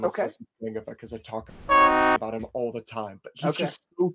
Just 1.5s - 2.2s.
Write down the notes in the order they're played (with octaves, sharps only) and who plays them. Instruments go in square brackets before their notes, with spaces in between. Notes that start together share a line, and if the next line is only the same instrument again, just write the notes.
[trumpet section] C4 D#4 F#4 C#5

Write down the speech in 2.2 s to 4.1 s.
about him all the time. But he's Okay. just so